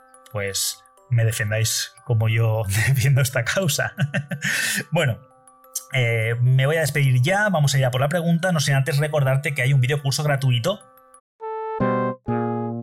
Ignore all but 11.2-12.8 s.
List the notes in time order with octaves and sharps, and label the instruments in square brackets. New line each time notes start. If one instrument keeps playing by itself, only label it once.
[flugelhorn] A4
[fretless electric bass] B2 G3 [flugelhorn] C5
[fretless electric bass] A#2 [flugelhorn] G#4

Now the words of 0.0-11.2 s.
pues me defendáis como yo defiendo esta causa. bueno, eh, me voy a despedir ya, vamos a ir a por la pregunta, no sin antes recordarte que hay un video curso gratuito